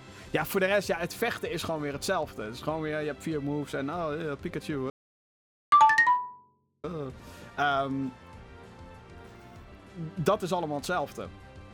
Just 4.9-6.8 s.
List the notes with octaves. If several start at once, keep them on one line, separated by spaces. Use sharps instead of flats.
D6
A5
A6
A#6
B5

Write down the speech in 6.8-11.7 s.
eh. Ehm, dat is allemaal hetzelfde.